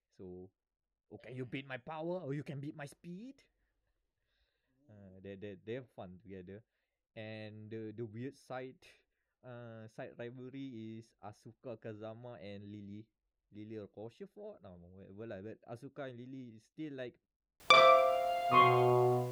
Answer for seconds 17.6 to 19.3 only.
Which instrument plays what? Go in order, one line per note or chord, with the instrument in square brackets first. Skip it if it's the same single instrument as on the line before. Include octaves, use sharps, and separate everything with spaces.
[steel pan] C5 E5 [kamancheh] F5 [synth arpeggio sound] D6
[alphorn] B2 [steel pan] C6 C#6 D#6